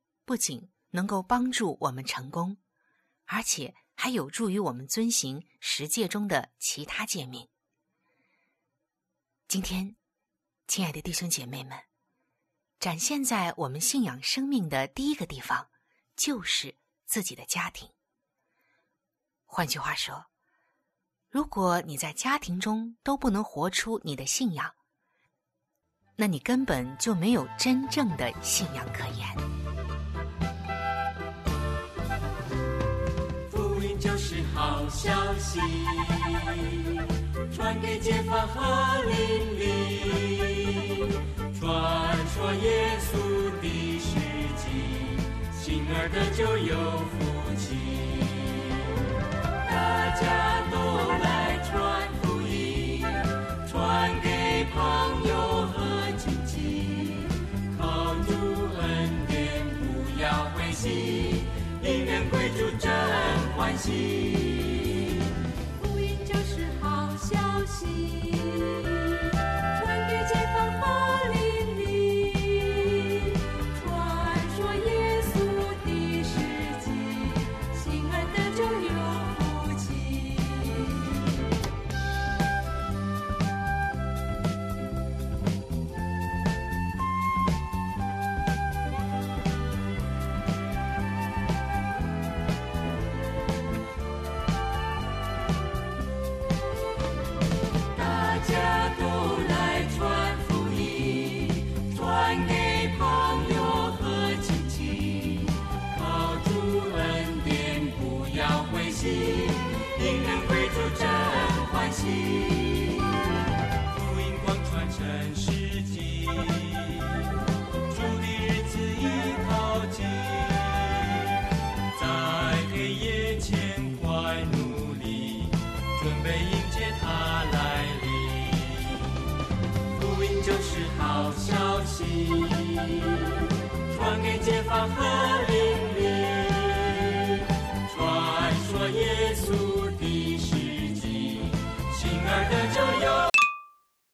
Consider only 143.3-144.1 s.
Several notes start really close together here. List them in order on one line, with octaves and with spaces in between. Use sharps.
E7 D6 D#7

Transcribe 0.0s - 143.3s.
不仅能够帮助我们成功，而且还有助于我们遵行十诫中的其他诫命。今天，亲爱的弟兄姐妹们，展现在我们信仰生命的第一个地方，就是自己的家庭。换句话说，如果你在家庭中都不能活出你的信仰，那你根本就没有真正的信仰可言。福音就是好消息，传给街坊和邻里，传说耶稣的事迹，信儿的就有福气。因缘归主真欢喜。福音就是好消息，真欢喜。福音光传成世纪，主的日子已靠近，在黑夜前快努力，准备迎接他来临。福音就是好消息，传给街坊和邻里，儿的就有